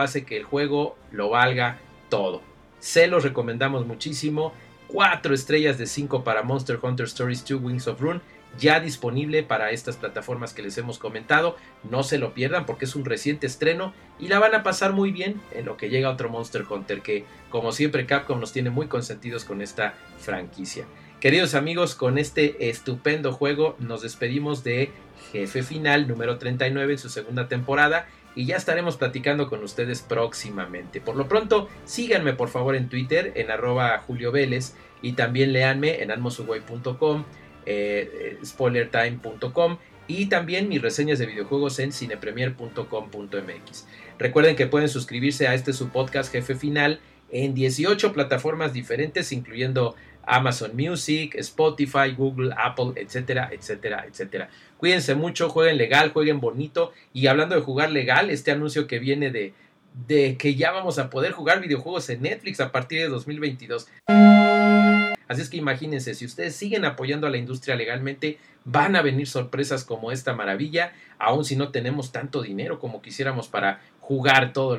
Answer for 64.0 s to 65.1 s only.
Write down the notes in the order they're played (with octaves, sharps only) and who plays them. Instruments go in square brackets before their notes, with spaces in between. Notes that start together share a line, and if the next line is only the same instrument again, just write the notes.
[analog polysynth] G#3 [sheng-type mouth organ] F5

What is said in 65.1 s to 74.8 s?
Así es que imagínense, si ustedes siguen apoyando a la industria legalmente, van a venir sorpresas como esta maravilla, aun si no tenemos tanto dinero como quisiéramos para jugar todos